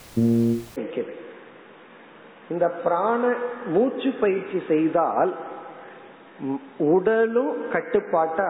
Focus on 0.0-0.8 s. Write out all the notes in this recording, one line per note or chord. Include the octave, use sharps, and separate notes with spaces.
A#2